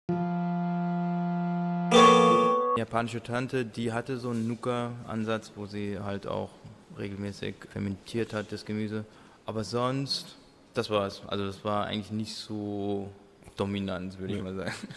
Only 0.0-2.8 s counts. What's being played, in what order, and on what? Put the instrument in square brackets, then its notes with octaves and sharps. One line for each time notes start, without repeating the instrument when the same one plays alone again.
[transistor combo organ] F3
[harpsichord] A#3 G4 A4 [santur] B3 C#5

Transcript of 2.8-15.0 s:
japanische Tante, die hatte so einen Nuka-Ansatz, wo sie halt auch regelmäßig fermentiert hat, das Gemüse. Aber sonst, das war es. Also das war eigentlich nicht so dominant, würde ja. ich mal sagen.